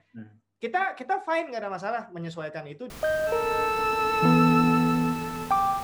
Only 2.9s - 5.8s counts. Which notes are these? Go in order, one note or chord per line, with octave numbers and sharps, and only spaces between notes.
D#5 G6
A4 A#4 E6
E3 B3
G5 D6